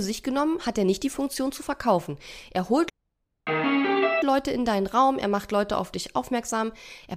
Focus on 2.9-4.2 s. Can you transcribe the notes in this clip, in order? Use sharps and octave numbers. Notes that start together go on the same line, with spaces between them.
D#3
C#4
G4
E5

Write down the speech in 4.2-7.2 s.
Leute in deinen Raum, er macht Leute auf dich aufmerksam, er